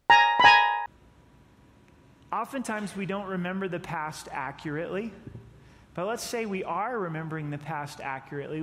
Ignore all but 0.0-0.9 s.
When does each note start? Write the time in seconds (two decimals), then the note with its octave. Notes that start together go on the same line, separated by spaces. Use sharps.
0.10 G#5 A#5
0.40 B5
0.44 G#5 A#5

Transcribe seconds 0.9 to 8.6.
Oftentimes, we don't remember the past accurately. But let's say we are remembering the past accurately.